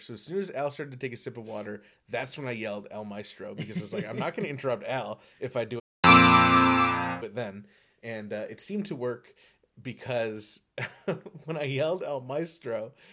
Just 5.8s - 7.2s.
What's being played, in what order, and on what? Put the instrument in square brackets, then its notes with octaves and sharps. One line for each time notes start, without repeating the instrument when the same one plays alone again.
[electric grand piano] F2 A#2 [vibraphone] C4 [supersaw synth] D6 E6